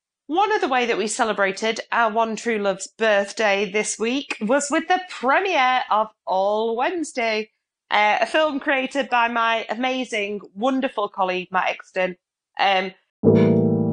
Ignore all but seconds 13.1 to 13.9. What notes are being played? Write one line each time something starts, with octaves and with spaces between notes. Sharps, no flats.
A2 E3 G3 A#3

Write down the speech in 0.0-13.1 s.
one of the way that we celebrated our one true love's birthday this week was with the premiere of All Wednesday, uh, a film created by my amazing, wonderful colleague Matt Exton. Um,